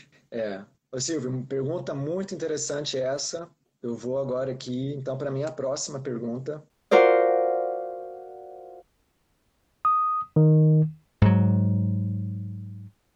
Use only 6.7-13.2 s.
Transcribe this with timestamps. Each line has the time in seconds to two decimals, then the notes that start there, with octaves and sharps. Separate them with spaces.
6.91 F4 F#4 A#4 C5 D5
9.85 D#6
10.36 D#3
11.22 G#2 F#3